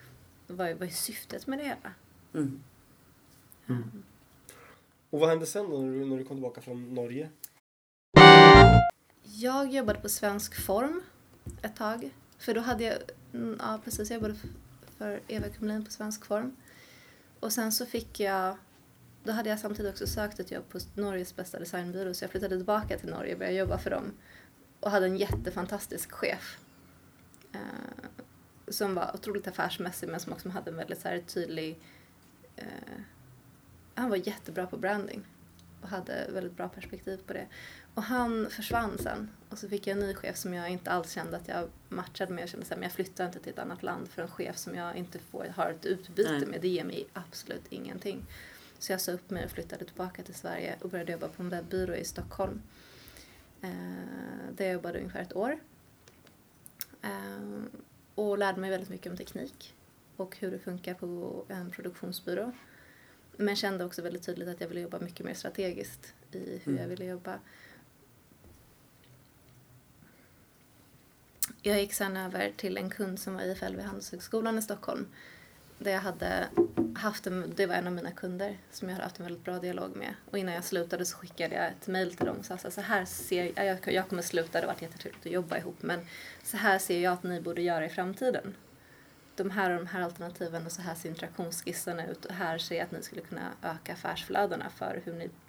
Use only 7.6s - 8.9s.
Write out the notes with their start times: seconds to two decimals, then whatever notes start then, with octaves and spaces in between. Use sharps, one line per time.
8.16 D#3 E3 F#3 D4 G4 F#5 A#5 C6
8.54 A#1 A2 F5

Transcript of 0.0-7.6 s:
vad är, vad är syftet med det hela? Mm. Och vad hände sen då när du, när du kom tillbaka från Norge?